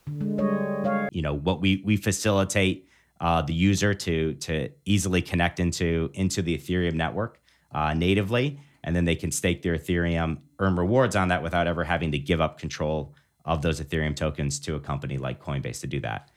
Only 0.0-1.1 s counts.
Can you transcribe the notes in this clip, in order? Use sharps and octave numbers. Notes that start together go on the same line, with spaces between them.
D3
G#3
G3 G#3 C#5 D#5
G#3 C#5 F5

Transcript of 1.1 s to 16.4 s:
You know, what we we facilitate uh, the user to to easily connect into into the Ethereum network uh, natively, and then they can stake their Ethereum, earn rewards on that without ever having to give up control of those Ethereum tokens to a company like Coinbase to do that.